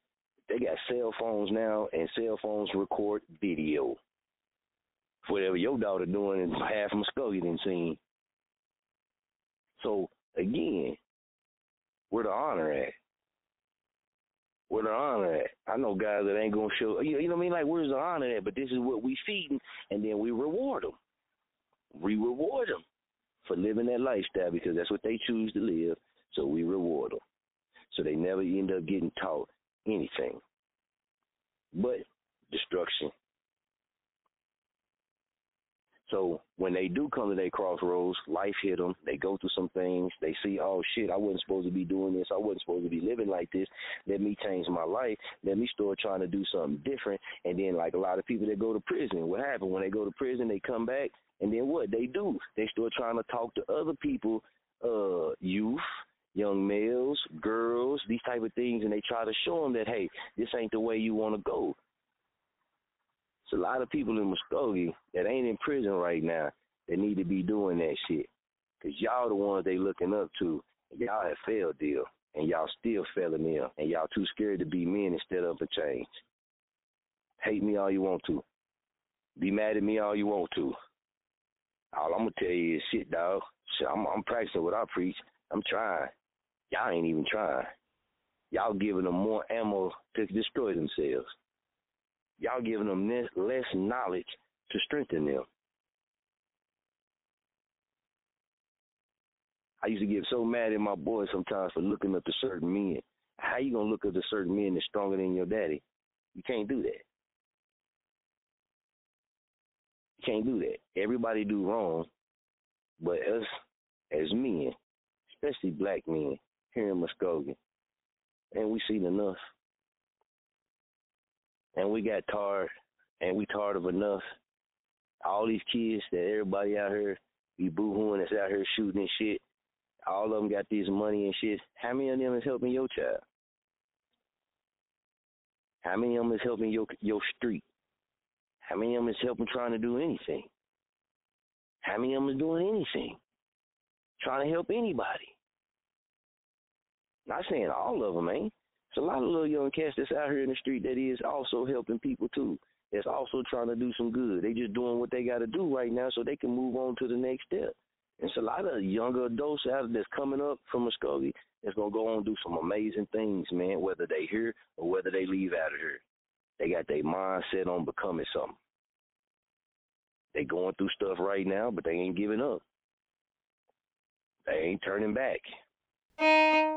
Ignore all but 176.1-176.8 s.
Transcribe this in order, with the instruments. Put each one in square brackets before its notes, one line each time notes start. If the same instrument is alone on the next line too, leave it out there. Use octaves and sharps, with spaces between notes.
[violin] D#4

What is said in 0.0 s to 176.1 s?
They got cell phones now, and cell phones record video. Whatever your daughter doing in half Muskogee didn't seen. So, again, where the honor at? Where the honor at? I know guys that ain't going to show, you know what I mean? Like, where's the honor at? But this is what we feeding, and then we reward them we reward them for living that lifestyle because that's what they choose to live. So we reward them. So they never end up getting taught anything but destruction. So when they do come to their crossroads, life hit them. They go through some things. They see, oh shit, I wasn't supposed to be doing this. I wasn't supposed to be living like this. Let me change my life. Let me start trying to do something different. And then like a lot of people that go to prison, what happened when they go to prison? They come back and then what they do? They start trying to talk to other people, uh, youth, young males, girls, these type of things, and they try to show them that, hey, this ain't the way you want to go. It's a lot of people in Muskogee that ain't in prison right now that need to be doing that shit. Because y'all the ones they looking up to. Y'all have failed deal. And y'all still failing them. And y'all too scared to be men instead of a change. Hate me all you want to. Be mad at me all you want to. All I'm gonna tell you is shit, dog. Shit, I'm, I'm practicing what I preach. I'm trying. Y'all ain't even trying. Y'all giving them more ammo to destroy themselves. Y'all giving them less knowledge to strengthen them. I used to get so mad at my boys sometimes for looking up to certain men. How you gonna look up to certain men that's stronger than your daddy? You can't do that. Can't do that. Everybody do wrong, But us as men, especially black men here in Muskogee, and we seen enough. And we got tired, and we tired of enough. All these kids that everybody out here be boohooing that's out here shooting and shit. All of them got this money and shit. How many of them is helping your child? How many of them is helping your your street? How many of them is helping trying to do anything? How many of them is doing anything? Trying to help anybody? Not saying all of them ain't. Eh? It's a lot of little young cats that's out here in the street that is also helping people too. That's also trying to do some good. They just doing what they got to do right now so they can move on to the next step. It's a lot of younger adults out that's coming up from Muskogee that's gonna go on and do some amazing things, man. Whether they here or whether they leave out of here, they got their mindset on becoming something. They going through stuff right now, but they ain't giving up. They ain't turning back.